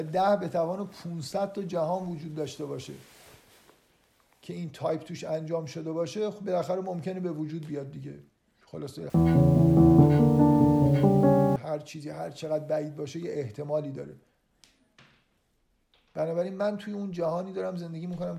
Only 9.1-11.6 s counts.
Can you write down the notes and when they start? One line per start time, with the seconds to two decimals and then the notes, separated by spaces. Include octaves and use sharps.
9.14 E2
9.35 C#3
9.56 E3
9.77 E2
9.98 D3
10.19 A#3
10.39 D4
10.61 D3
10.82 C#3
11.03 G3
11.23 C#4